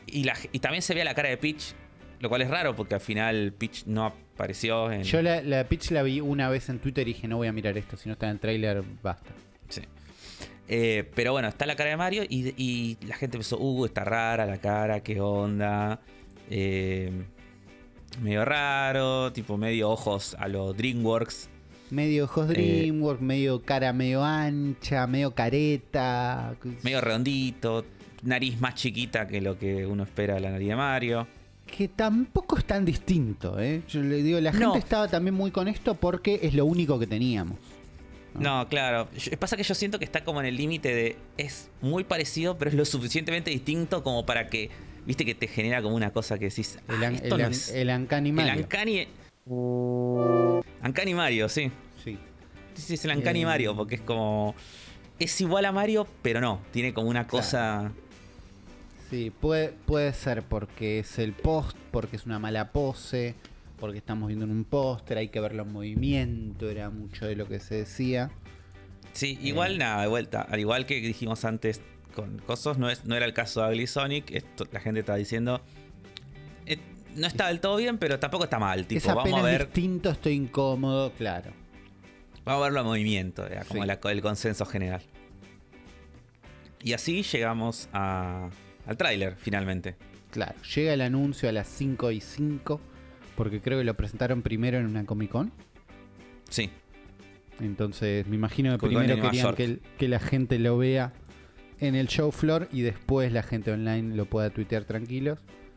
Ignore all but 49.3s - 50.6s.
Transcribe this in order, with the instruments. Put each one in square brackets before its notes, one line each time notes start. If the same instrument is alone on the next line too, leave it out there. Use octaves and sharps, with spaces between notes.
[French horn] B2
[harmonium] F3 D5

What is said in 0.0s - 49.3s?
Y, la- y también se veía la cara de Peach. Lo cual es raro porque al final Peach no apareció en. yo la, la pitch la vi una vez en Twitter y dije no voy a mirar esto, si no está en el trailer basta. Sí. Eh, pero bueno, está la cara de Mario y, y la gente empezó, uh, está rara la cara, qué onda. Eh, medio raro, tipo medio ojos a los DreamWorks. Medio ojos Eh, DreamWorks, medio cara medio ancha, medio careta. Medio redondito, nariz más chiquita que lo que uno espera de la nariz de Mario. Que tampoco es tan distinto, ¿eh? Yo le digo, la gente No. estaba también muy con esto porque es lo único que teníamos. No, claro. Yo- pasa que yo siento que está como en el límite de. Es muy parecido, pero es lo suficientemente distinto como para que. Viste que te genera como una cosa que decís. El, "Ah, an- esto el no an- es- el el Mario. Uncanny,